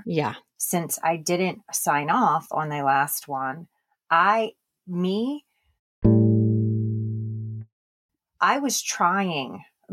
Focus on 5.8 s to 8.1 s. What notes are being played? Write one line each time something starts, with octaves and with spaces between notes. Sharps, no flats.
A2 G3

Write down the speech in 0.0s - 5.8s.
Yeah. Since I didn't sign off on the last one, I, me,